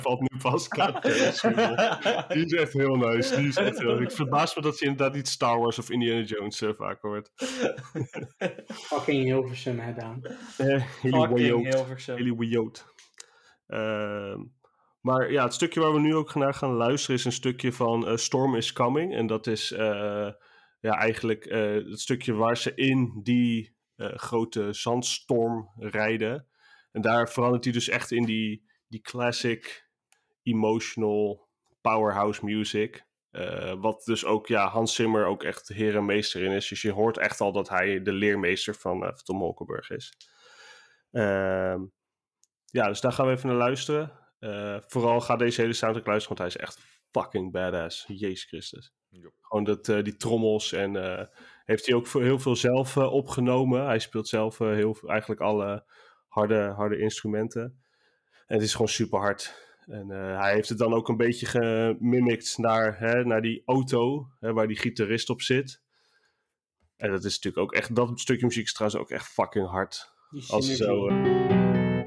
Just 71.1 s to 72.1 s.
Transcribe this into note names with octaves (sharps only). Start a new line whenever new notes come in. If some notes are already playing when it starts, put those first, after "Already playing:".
Already playing: D2 C3 G3
F#4
E2 B2 F#3 G4
A4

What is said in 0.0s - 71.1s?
valt nu pas. Die is echt heel nice. Die is echt heel... Ik verbaas me dat je inderdaad niet Star Wars of Indiana Jones eh, vaak hoort. Fucking Hilversum, hè, Daan. Eh, Fucking. Hilversum. Hele. Ehm, maar ja, het stukje waar we nu ook naar gaan luisteren is een stukje van eh, Storm is Coming. En dat is eh, ja, eigenlijk eh, het stukje waar ze in die eh, grote zandstorm rijden. En daar verandert hij dus echt in die, die classic emotional powerhouse music. Eh, wat dus ook, ja, Hans Zimmer ook echt heer en meester in is. Dus je hoort echt al dat hij de leermeester van uh, Tom Holkenburg is. Ehm, ja, dus daar gaan we even naar luisteren. Uh, vooral ga deze hele soundtrack luisteren, want hij is echt fucking badass. Jezus Christus. Jo. Gewoon dat, die trommels en heeft hij ook heel veel zelf opgenomen. Hij speelt zelf heel, eigenlijk alle harde, harde instrumenten. En het is gewoon super hard. En uh, hij heeft het dan ook een beetje gemimikt naar, hè, naar die auto hè, waar die gitarist op zit. En dat is natuurlijk ook echt, dat stukje muziek is trouwens ook echt fucking hard. Als zo,